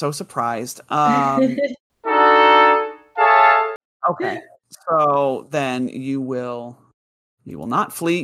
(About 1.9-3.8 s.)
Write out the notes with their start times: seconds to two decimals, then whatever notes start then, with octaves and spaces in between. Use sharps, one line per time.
2.07 D4 D#4 F#4 G#4 A4
3.18 G#4 A4 C#5 E5 F5 A5